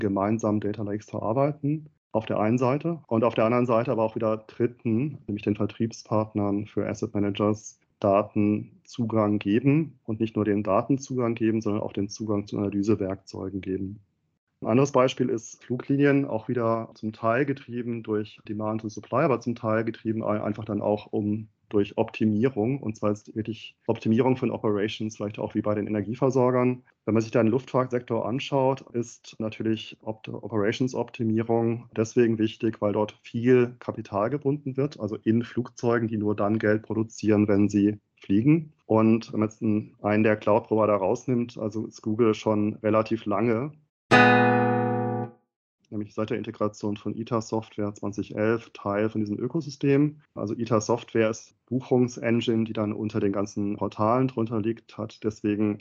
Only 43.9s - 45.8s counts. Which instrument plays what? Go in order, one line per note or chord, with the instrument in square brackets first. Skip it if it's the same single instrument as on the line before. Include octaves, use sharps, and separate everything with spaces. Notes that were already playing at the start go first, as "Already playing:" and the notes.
[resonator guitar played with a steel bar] A#2 G#3 B3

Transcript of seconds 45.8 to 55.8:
nämlich seit der Integration von ITA Software 2011 Teil von diesem Ökosystem. Also ITA Software ist Buchungsengine, die dann unter den ganzen Portalen drunter liegt, hat deswegen